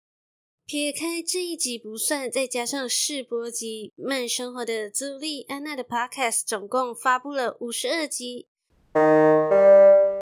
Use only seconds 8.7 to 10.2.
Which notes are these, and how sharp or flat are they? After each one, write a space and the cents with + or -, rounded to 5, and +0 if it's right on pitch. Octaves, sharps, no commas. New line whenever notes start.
D#3 -5
G3 +5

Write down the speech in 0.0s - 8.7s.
撇开这一集不算，再加上试播集，慢生活的朱莉安娜的 Podcast 总共发布了五十二集，